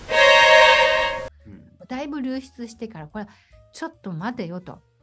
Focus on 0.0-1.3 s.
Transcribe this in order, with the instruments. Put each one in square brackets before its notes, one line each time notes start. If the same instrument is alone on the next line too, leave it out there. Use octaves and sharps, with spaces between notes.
[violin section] C5 C#5 D#5 A#5